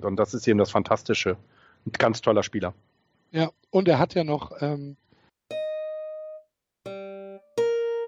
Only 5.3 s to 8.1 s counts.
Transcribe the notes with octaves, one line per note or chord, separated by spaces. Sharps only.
D#5
G3
A#4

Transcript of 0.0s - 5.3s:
Und das ist eben das Fantastische. Ein ganz toller Spieler. Ja, und er hat ja noch, ähm,